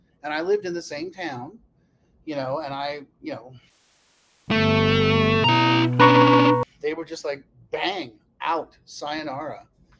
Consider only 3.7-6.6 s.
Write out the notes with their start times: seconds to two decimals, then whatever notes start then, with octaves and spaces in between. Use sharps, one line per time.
4.51 G1 A3
5.44 B2 E4 A#5
6.00 C#4 D4 B4 A#5 C#6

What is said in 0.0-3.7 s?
And i lived in the same town you know and i you know